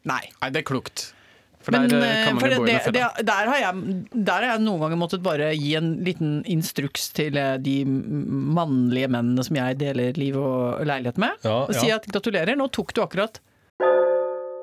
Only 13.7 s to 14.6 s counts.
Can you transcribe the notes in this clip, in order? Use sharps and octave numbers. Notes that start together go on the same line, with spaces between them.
F#4 C5 D5 D#5 A5 D#6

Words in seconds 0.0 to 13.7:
Nei. Nei, det er klokt. For Men der eh, eh, kan man for jo gå det, det, der, har jeg, der har jeg noen ganger måttet bare gi en liten instruks til eh, de mannlige mennene som jeg deler liv og leilighet med, Ja, og si ja. at gratulerer, nå tok du akkurat